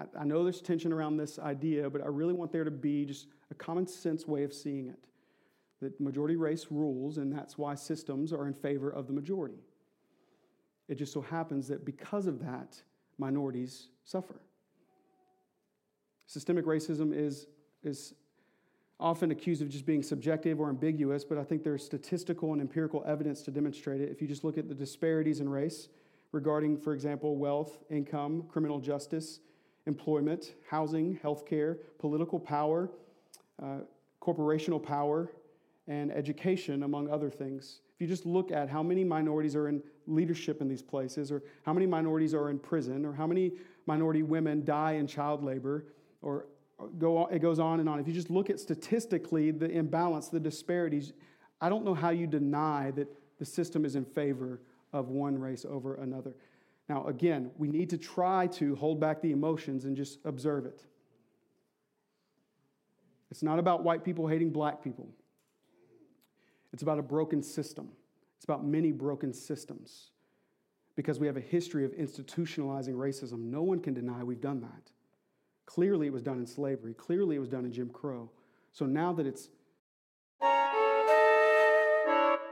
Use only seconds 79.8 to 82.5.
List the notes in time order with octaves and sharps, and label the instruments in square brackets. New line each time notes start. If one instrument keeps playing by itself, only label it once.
[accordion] C#4 C#5 [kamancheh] A#5
[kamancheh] A4
[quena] D#5 [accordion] A5
[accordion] D4 E4 C#5